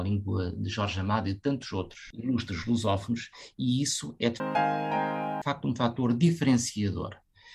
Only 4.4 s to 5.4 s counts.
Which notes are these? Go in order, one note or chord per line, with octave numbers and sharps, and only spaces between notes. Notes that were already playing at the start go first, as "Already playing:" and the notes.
Already playing: D#3 G#3 C4 A#4 C5
D#3 F5 G#5
G#3 C4 G5 A#5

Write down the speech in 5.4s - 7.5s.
facto um fator diferenciador.